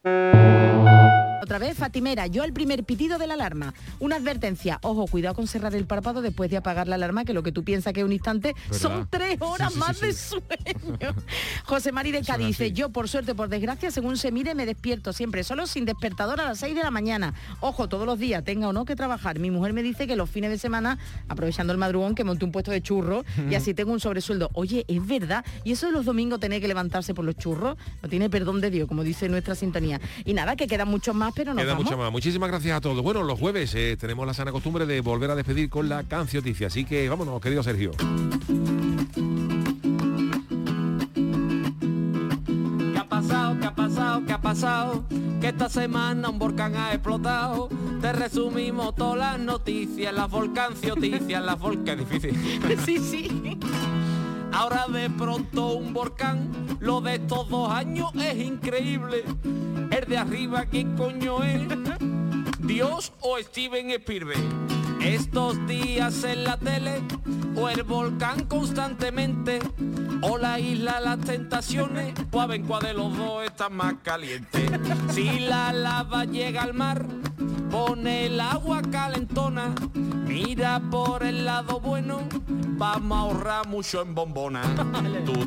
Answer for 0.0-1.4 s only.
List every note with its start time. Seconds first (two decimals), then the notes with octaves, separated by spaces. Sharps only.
0.06 F#3
0.33 A2
0.86 F#5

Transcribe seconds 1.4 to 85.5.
otra vez. Fatimera, yo al primer pitido de la alarma. Una advertencia, ojo, cuidado con cerrar el párpado después de apagar la alarma, que lo que tú piensas que es un instante ¿Verdad? son tres horas Sí, sí, más sí, de sueño. José Mari de Cádiz dice, yo por suerte, por desgracia, según se mire, me despierto siempre solo sin despertador a las 6 de la mañana. Ojo, todos los días, tenga o no que trabajar. Mi mujer me dice que los fines de semana, aprovechando el madrugón, que monte un puesto de churros y así tengo un sobresueldo. Oye, es verdad. Y eso de los domingos tener que levantarse por los churros, no tiene perdón de Dios, como dice nuestra sintonía. Y nada, que quedan muchos más, pero no Queda mucho más. Muchísimas gracias a todos. Bueno, los jueves eh, tenemos la sana costumbre de volver a despedir con la cancioticia. Así que vámonos, querido Sergio. ¿Qué ha pasado? ¿Qué ha pasado? ¿Qué ha pasado? Que esta semana un volcán ha explotado. Te resumimos todas las noticias, las volcancioticias, las volcán difícil. sí, sí. Ahora de pronto un volcán, lo de estos dos años es increíble. El de arriba, ¿quién coño es? ¿Dios o Steven Spielberg? Estos días en la tele, o el volcán constantemente, o la isla Las Tentaciones, pues a cuál de los dos está más caliente. Si la lava llega al mar, pone el agua calentona, mira por el lado bueno, vamos a ahorrar mucho en bombona. Tú